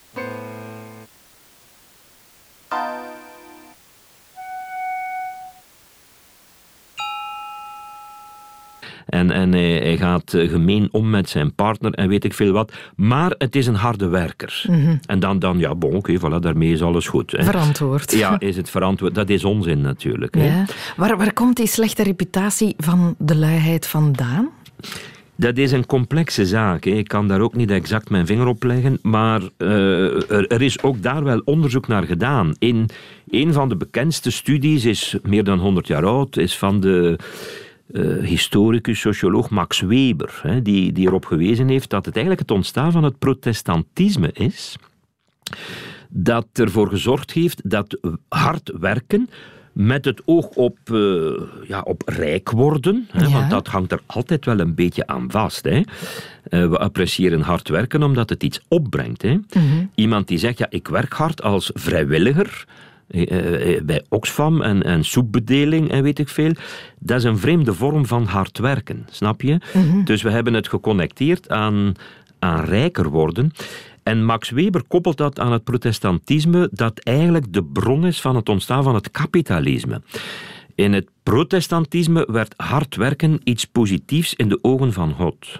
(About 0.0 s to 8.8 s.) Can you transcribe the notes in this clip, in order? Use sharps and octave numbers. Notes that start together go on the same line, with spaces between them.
A2 B3 C5 C#7
B3 D#4 F4 A5 G6 D7
F#5
G#5 E6 D#7 F7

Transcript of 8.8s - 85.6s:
en, en hij, hij gaat eh, gemeen om met zijn partner en weet ik veel wat. Maar het is een harde werker. Mhm. En dan, dan ja, bon, oké, voilà, daarmee is alles goed. Hè. Verantwoord. Ja, is het verantwoord. Dat is onzin natuurlijk. Hè. Ja. Waar, waar komt die slechte reputatie van de luiheid vandaan? Dat is een complexe zaak. Hè. Ik kan daar ook niet exact mijn vinger op leggen, maar uh, er, is ook daar wel onderzoek naar gedaan. In een van de bekendste studies, is meer dan 100 jaar oud, is van de uh, historicus, socioloog Max Weber, hè, die, die erop gewezen heeft dat het eigenlijk het ontstaan van het protestantisme is, dat ervoor gezorgd heeft dat hard werken met het oog op, uh, ja, op rijk worden, hè, want dat hangt er altijd wel een beetje aan vast. Hè. Uh, we appreciëren hard werken omdat het iets opbrengt. Hè. Mhm. Iemand die zegt, ja, ik werk hard als vrijwilliger, uh, bij Oxfam en, en soepbedeling en weet ik veel. Dat is een vreemde vorm van hard werken, snap je? Mhm. Dus we hebben het geconnecteerd aan, aan rijker worden. En Max Weber koppelt dat aan het protestantisme, dat eigenlijk de bron is van het ontstaan van het kapitalisme. In het protestantisme werd hard werken iets positiefs in de ogen van God.